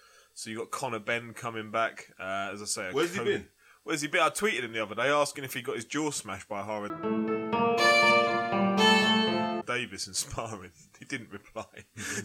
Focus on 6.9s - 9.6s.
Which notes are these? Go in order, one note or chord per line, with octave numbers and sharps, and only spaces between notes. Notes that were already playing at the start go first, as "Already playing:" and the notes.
Already playing: E3 E4
A3
A4
A#3
F4 D5
A#3
F4
G3
A3 A4
A3
F3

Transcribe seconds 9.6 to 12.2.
Davis in sparring. He didn't reply.